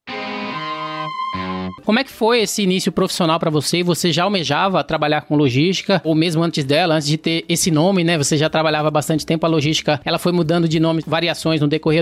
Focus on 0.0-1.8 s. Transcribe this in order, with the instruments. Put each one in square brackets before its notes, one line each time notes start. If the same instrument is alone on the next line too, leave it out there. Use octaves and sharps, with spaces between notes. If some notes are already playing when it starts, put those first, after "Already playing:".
[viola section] G#3 [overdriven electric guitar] B3 C4
[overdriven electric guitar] D#3 [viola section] C6
[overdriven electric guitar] F#2